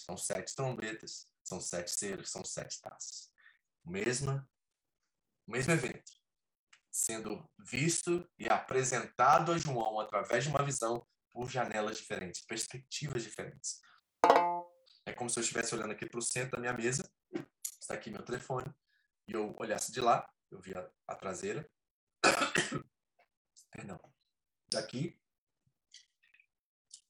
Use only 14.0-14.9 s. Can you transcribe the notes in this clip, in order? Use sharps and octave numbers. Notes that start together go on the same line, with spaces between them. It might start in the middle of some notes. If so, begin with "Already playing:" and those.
F3
C#4
F3